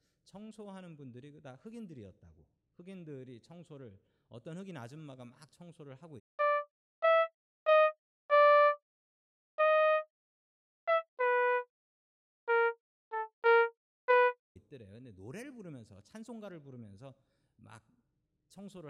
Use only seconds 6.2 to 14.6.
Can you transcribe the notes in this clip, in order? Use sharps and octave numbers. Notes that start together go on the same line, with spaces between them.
D5
E5
D#5
D5
D#5
E5
B4
A#4
A4
A#4
B4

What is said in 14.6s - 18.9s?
있더래요. 근데 노래를 부르면서 찬송가를 부르면서 막 청소를